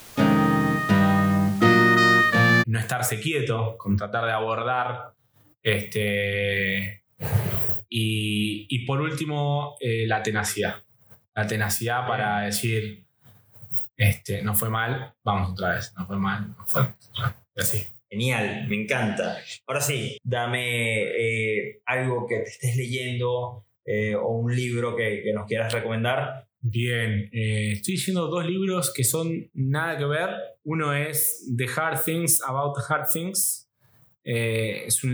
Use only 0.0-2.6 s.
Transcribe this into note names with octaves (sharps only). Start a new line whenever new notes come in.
F2 C3 D#3 G#3 C#4 D#5
G2 D#3 G3
A#2 F#3 A#3 D4 F4 D#5
D#5
A#2 F3 A#3 D5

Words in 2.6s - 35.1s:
no estarse quieto, con tratar de abordar. Este, y, por último, eh, la tenacidad. La tenacidad para decir, este, no fue mal, vamos otra vez, no fue mal, no fue así. Genial, me encanta. Ahora sí, dame eh, algo que te estés leyendo eh, o un libro que, que nos quieras recomendar Bien, eh, estoy diciendo dos libros que son nada que ver. Uno es The Hard Things About Hard Things. Es un